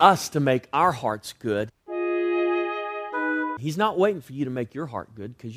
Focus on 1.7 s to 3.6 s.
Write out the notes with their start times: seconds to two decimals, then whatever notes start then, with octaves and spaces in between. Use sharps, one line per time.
1.89 F4 G#4 D#5
3.13 D#4 B4